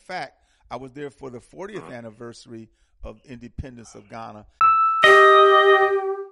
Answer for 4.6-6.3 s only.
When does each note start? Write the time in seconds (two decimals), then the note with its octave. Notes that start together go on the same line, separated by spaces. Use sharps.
4.61 E6
5.04 G4 D#5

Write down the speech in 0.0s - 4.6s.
fact, I was there for the 40th Uh-huh. anniversary of independence of Ghana,